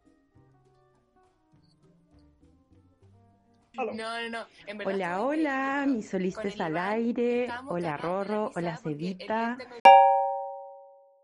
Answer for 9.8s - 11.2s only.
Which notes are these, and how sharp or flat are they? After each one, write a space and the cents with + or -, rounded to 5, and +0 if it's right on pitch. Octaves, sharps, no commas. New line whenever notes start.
C#5 +5 G5 +0 A#5 +0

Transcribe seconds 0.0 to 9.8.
No, no, hola, hola, mis solistas al aire. Hola, Rorro. Hola, Cevita.